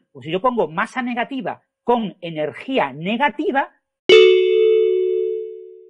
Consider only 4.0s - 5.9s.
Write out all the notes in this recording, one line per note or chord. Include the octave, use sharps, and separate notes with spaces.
F#4 A4